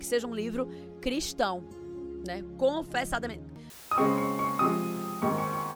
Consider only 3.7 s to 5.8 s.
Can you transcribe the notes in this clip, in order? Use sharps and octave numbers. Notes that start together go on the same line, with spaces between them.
D#6
C#3 G#3 C4 C#6
C#6
C#6
C3 F3 G#3 D#6
G#2 D#3 G3 C4 C#6
C#6
C#6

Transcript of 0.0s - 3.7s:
que seja um livro cristão, né? Confessadamente.